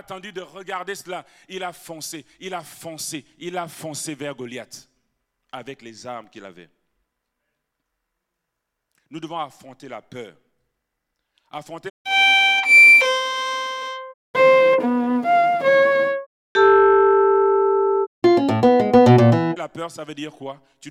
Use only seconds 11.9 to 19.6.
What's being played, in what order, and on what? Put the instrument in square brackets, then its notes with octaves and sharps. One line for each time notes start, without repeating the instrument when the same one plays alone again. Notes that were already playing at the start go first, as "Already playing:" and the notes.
[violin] G5
D7
C5
[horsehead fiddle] C5
B3
F5
C#5
[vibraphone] G4 A4 A5 E6
[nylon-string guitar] F4
C#4
A2
B3
G#3
B3
B2
A#2
E3